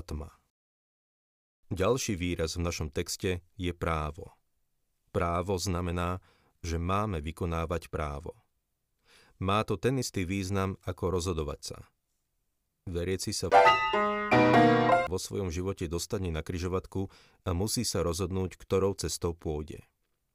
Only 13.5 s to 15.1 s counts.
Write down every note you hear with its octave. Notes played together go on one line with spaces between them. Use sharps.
B4 D5 E5 F5 G5 A5
A5 D#6 B6 E7 F7
G#3
F1 B2 B3 D#4 D7
B2 D#3 A#3 B3
C5 F5